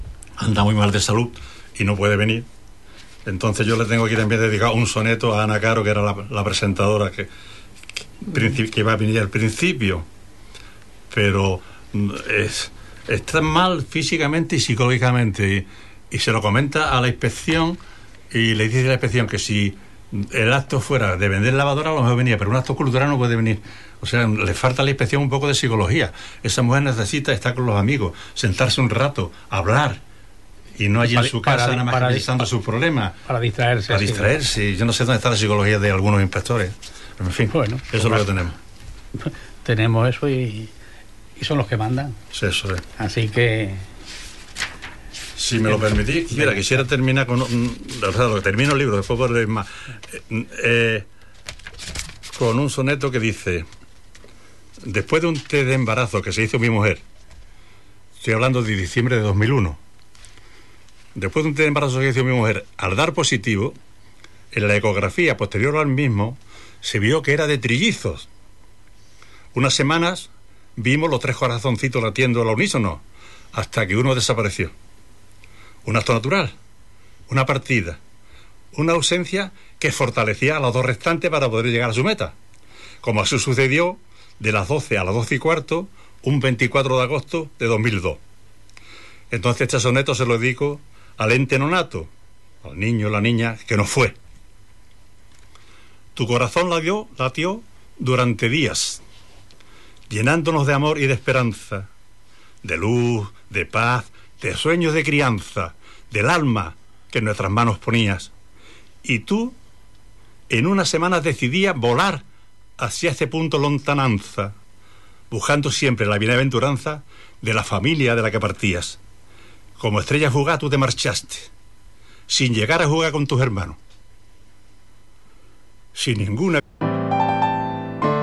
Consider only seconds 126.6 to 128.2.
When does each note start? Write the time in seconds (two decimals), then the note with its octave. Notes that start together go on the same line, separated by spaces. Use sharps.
126.81 A2 E3 G3 C4 E4 D5
127.11 G5
127.20 A5
127.29 G5
127.42 A5
128.02 D3 A3 D4 C6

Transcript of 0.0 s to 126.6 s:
anda muy mal de salud y no puede venir. Entonces yo le tengo que también dedicar un soneto a Ana Caro, que era la, presentadora que, que, que, iba a venir al principio. Pero mm, es, está mal físicamente y psicológicamente. Y, y se lo comenta a la inspección y le dice a la inspección que si el acto fuera de vender lavadora, a lo mejor venía, pero un acto cultural no puede venir. O sea, le falta a la inspección un poco de psicología. Esa mujer necesita estar con los amigos, sentarse un rato, hablar. Y no allí en su casa nada más pensando sus problemas. Para distraerse. Para distraerse. Yo no sé dónde está la psicología de algunos inspectores. En fin, bueno, eso es lo que tenemos. Tenemos eso y, y son los que mandan. Sí, eso es. Así que si me lo permitís, quisiera, quisiera terminar con. Un, o sea, lo que termino el libro, después por leer más. Eh, eh, con un soneto que dice: Después de un té de embarazo que se hizo mi mujer, estoy hablando de diciembre de 2001, después de un té de embarazo hizo mi mujer, al dar positivo, en la ecografía posterior al mismo, se vio que era de trillizos. Unas semanas vimos los tres corazoncitos latiendo al unísono, hasta que uno desapareció. Un acto natural, una partida, una ausencia que fortalecía a los dos restantes para poder llegar a su meta. Como así sucedió de las 12 a las 12 y cuarto, un 24 de agosto de 2002. Entonces este soneto se lo dedico al ente nonato, al niño o la niña que no fue. Tu corazón latió, latió durante días, llenándonos de amor y de esperanza, de luz, de paz, de sueños de crianza, del alma que en nuestras manos ponías. Y tú, en unas semanas decidías volar hacia este punto lontananza, buscando siempre la bienaventuranza de la familia de la que partías. Como estrella fugaz tú te marchaste, sin llegar a jugar con tus hermanos. Sin ninguna